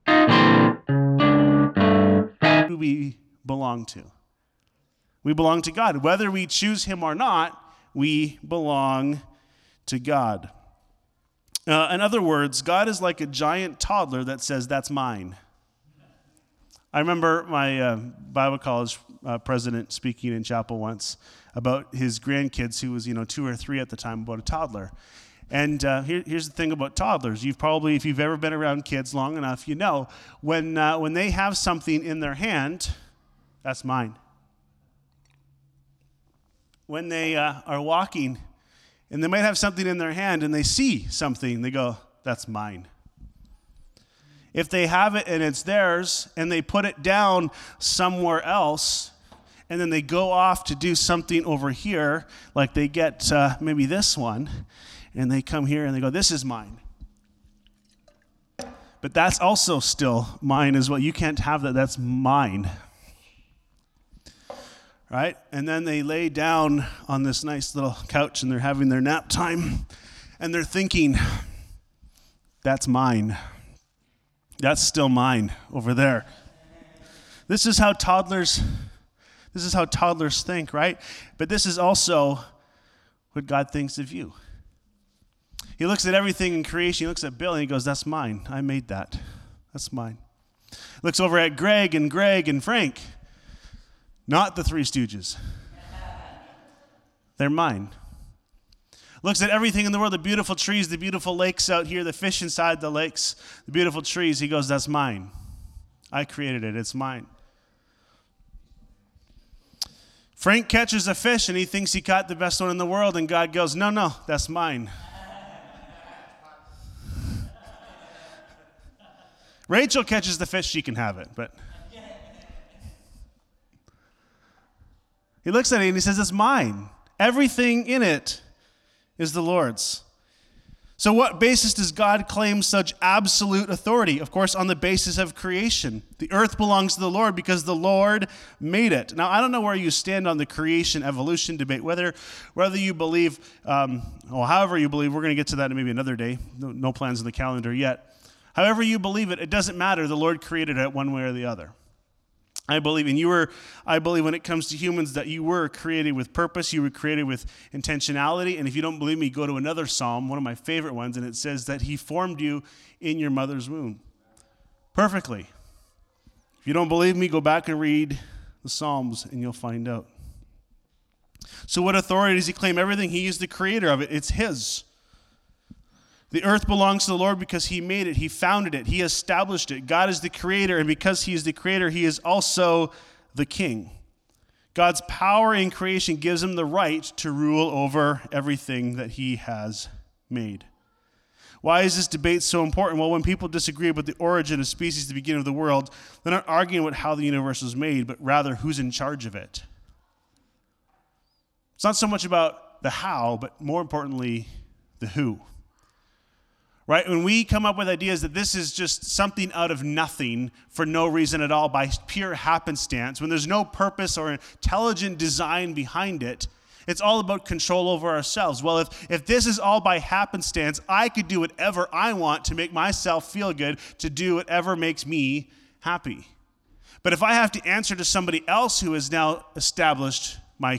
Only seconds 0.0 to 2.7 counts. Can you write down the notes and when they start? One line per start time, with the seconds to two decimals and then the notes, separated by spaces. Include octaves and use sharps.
0.08 D#4 F4
0.27 A#2 D3 E3 G3 C4 C6
0.89 C#3
1.20 C#2 D4
1.77 G2 A3
2.42 D#3 D#4 E5 F#5 G#5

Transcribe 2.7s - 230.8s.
do we belong to? We belong to God. Whether we choose Him or not, we belong to God. Uh, in other words, God is like a giant toddler that says, That's mine. I remember my uh, Bible college uh, president speaking in chapel once about his grandkids, who was, you know, two or three at the time, about a toddler. And uh, here, here's the thing about toddlers. You've probably, if you've ever been around kids long enough, you know when, uh, when they have something in their hand, that's mine. When they uh, are walking and they might have something in their hand and they see something, they go, That's mine. If they have it and it's theirs and they put it down somewhere else, and then they go off to do something over here, like they get uh, maybe this one, and they come here and they go, This is mine. But that's also still mine as well. You can't have that. That's mine right? And then they lay down on this nice little couch and they're having their nap time and they're thinking, that's mine. That's still mine over there. This is how toddlers this is how toddlers think, right? But this is also what God thinks of you. He looks at everything in creation. He looks at Bill and he goes, That's mine. I made that. That's mine. Looks over at Greg and Greg and Frank not the Three Stooges. They're mine. Looks at everything in the world the beautiful trees, the beautiful lakes out here, the fish inside the lakes, the beautiful trees. He goes, That's mine. I created it. It's mine. Frank catches a fish and he thinks he caught the best one in the world, and God goes, No, no, that's mine. Rachel catches the fish, she can have it, but. He looks at it and he says, It's mine. Everything in it is the Lord's. So, what basis does God claim such absolute authority? Of course, on the basis of creation. The earth belongs to the Lord because the Lord made it. Now, I don't know where you stand on the creation evolution debate, whether, whether you believe, um, or however you believe, we're going to get to that in maybe another day. No, no plans in the calendar yet. However, you believe it, it doesn't matter. The Lord created it one way or the other. I believe, and you were, I believe when it comes to humans that you were created with purpose, you were created with intentionality. And if you don't believe me, go to another psalm, one of my favorite ones, and it says that He formed you in your mother's womb perfectly. If you don't believe me, go back and read the Psalms and you'll find out. So, what authority does He claim? Everything. He is the creator of it, it's His. The earth belongs to the Lord because He made it, He founded it, He established it. God is the creator, and because He is the creator, He is also the king. God's power in creation gives Him the right to rule over everything that He has made. Why is this debate so important? Well, when people disagree about the origin of species, the beginning of the world, they're not arguing about how the universe was made, but rather who's in charge of it. It's not so much about the how, but more importantly, the who right? When we come up with ideas that this is just something out of nothing for no reason at all by pure happenstance, when there's no purpose or intelligent design behind it, it's all about control over ourselves. Well, if, if this is all by happenstance, I could do whatever I want to make myself feel good, to do whatever makes me happy. But if I have to answer to somebody else who has now established my